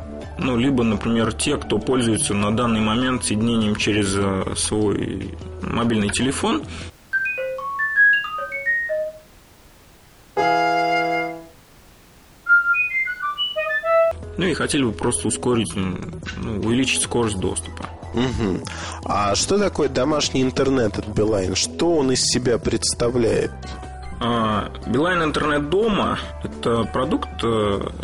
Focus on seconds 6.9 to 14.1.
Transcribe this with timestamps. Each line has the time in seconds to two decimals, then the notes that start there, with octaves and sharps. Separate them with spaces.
7.13 G6
7.25 D#7
7.38 C5
7.58 C#6
7.79 A6
7.96 G#6
8.13 F7
8.24 D#6
8.38 C#5
8.52 C#7
8.66 A#6
8.89 D#5
10.37 E3 G#4 F5
12.46 F6
12.73 D#7
12.90 C7
13.06 F#6
13.22 D6
13.37 F#7
13.55 D#5
13.69 A6
13.83 E5